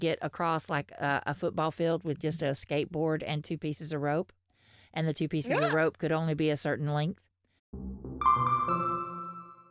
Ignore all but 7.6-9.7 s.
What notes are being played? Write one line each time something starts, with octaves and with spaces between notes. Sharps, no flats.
C2
C2
D6
C6
B2
D6
F3 E6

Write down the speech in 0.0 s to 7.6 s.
get across like a, a football field with just a skateboard and two pieces of rope, and the two pieces of rope could only be a certain length.